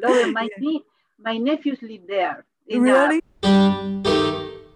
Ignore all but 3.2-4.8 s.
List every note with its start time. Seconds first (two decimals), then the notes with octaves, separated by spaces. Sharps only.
3.43 G3 D4 G4
4.05 D#3 A3 D#4 G4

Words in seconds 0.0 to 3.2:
Love it. My nie- my nephews live there. Really?